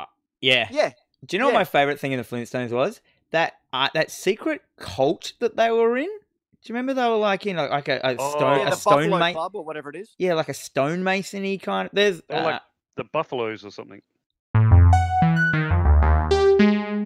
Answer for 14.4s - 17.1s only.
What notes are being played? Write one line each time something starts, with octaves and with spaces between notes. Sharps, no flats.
A2
F2
F#5
E3
F#6
D#3
F2
D2
D#2
G4
G#3